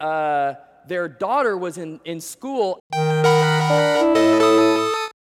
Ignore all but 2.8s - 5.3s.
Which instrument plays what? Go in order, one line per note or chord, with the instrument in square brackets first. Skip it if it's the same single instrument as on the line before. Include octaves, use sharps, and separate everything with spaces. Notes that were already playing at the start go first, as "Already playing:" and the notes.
[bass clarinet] D#3 [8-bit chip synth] G5
[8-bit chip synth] A#4 F#5 B5
[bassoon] D4
[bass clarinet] E4
[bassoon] A2 [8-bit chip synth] A4 D#5
[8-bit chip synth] A4 D#6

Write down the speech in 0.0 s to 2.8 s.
uh, their daughter was in, in school